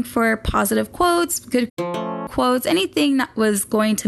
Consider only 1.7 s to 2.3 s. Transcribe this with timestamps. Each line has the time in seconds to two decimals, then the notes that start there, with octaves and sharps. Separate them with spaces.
1.78 F3
1.94 A3 C#4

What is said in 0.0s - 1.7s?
for positive quotes, good